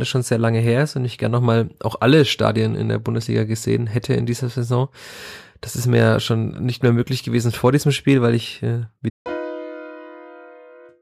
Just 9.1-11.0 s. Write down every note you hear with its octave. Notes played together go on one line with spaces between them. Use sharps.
D#4 F4 B4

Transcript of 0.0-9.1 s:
das schon sehr lange her ist und ich gerne nochmal auch alle Stadien in der Bundesliga gesehen hätte in dieser Saison. Das ist mir schon nicht mehr möglich gewesen vor diesem Spiel, weil ich, äh, wie